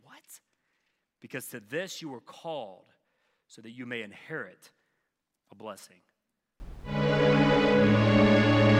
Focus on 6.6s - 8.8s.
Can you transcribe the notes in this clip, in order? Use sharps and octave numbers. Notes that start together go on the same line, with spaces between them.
D3 G#3 C#4 B4
A2 G#3 D4 C#5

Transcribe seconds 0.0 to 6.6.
What? Because to this you were called so that you may inherit a blessing?